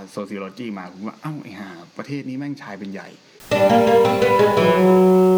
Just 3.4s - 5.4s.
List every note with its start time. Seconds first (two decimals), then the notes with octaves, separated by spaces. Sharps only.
3.51 G3 D4
3.69 A#3
3.87 A#3
4.05 C4
4.22 B3
4.39 G#3
4.56 E3 F#3
4.64 F3
4.71 F#3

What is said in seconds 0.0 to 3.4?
sociology มาคุณว่าเอ้าไอ้ห่าประเทศนี้แม่งชายเป็นใหญ่